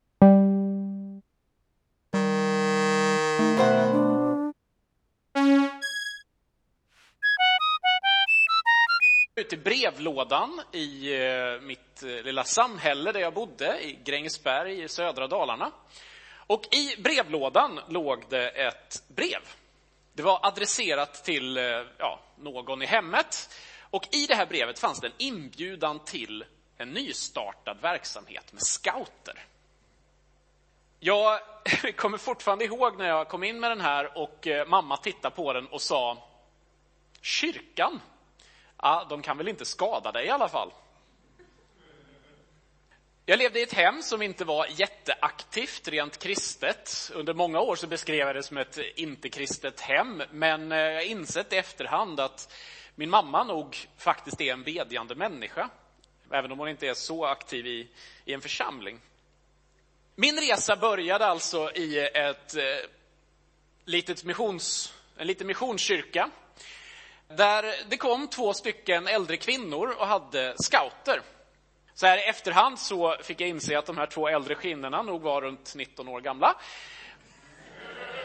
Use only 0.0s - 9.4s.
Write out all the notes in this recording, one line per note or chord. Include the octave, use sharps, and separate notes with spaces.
G3
D#3 G3
A3 D#4
B2 C5 E5 F#5
D4
C#4
G#6
G#6
F#5
D#6
F#5
G5
E7
E6
A#5
F6
D#7